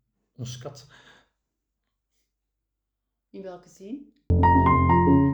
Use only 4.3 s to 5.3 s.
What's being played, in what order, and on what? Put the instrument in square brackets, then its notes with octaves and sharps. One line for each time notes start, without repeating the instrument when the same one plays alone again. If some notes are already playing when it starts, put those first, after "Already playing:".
Already playing: [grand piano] F1
F2
A#5
C3
C6
F1
F3 A#5
C#3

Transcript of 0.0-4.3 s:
ons kat, In welke zin?